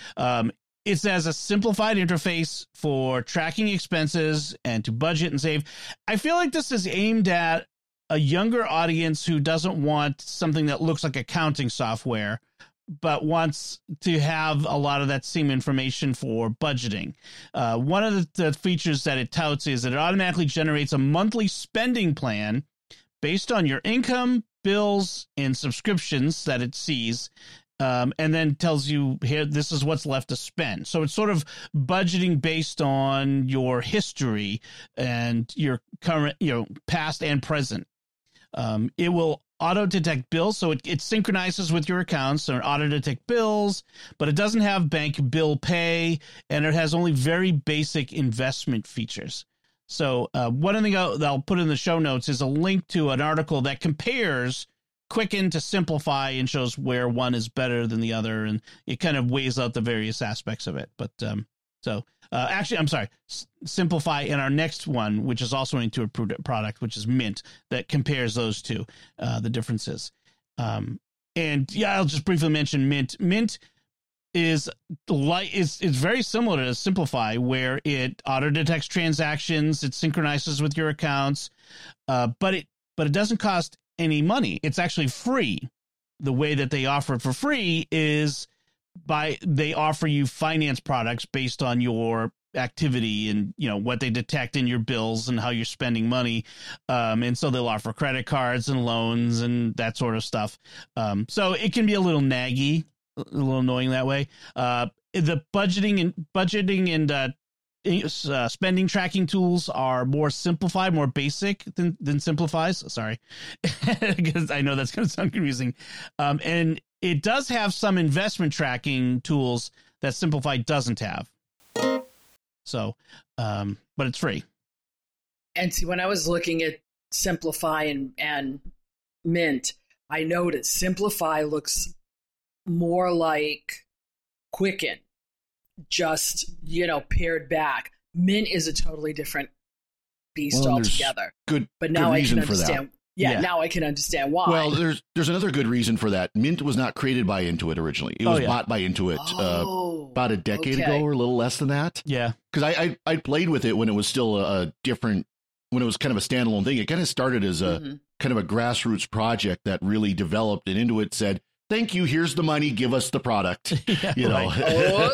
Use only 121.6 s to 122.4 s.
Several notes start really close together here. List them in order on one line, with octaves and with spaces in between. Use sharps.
A#4 D#5 C4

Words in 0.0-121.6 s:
Um, it's as a simplified interface for tracking expenses and to budget and save. I feel like this is aimed at a younger audience who doesn't want something that looks like accounting software but wants to have a lot of that same information for budgeting. Uh, one of the, the features that it touts is that it automatically generates a monthly spending plan based on your income, bills, and subscriptions that it sees. Um, and then tells you here this is what's left to spend. So it's sort of budgeting based on your history and your current, you know, past and present. Um, it will auto detect bills, so it, it synchronizes with your accounts and auto detect bills, but it doesn't have bank bill pay, and it has only very basic investment features. So uh, one thing I'll, that I'll put in the show notes is a link to an article that compares Quicken to Simplifi and shows where one is better than the other, and it kind of weighs out the various aspects of it. But um, so uh, actually, I'm sorry, S- Simplifi in our next one, which is also Intuit pro- product, which is Mint, that compares those two, uh, the differences. Um, and yeah, I'll just briefly mention Mint. Mint is like it's it's very similar to Simplifi, where it auto detects transactions, it synchronizes with your accounts, uh, but it but it doesn't cost any money. It's actually free. The way that they offer it for free is by they offer you finance products based on your activity and you know what they detect in your bills and how you're spending money um, and so they'll offer credit cards and loans and that sort of stuff um, so it can be a little naggy a little annoying that way uh, the budgeting and budgeting and uh, uh, spending tracking tools are more simplified, more basic than than Simplifi's. Sorry, because I know that's going to sound confusing. Um, and it does have some investment tracking tools that Simplifi doesn't have.